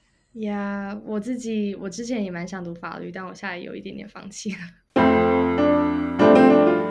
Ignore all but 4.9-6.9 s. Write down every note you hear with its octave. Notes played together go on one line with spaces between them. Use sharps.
F2 F3 A3 C4
D4
G2 F3 A3 C4 D4
C4
D4
F4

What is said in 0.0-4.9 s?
呀，yeah, 我自己我之前也蛮想读法律，但我现在有一点点放弃了。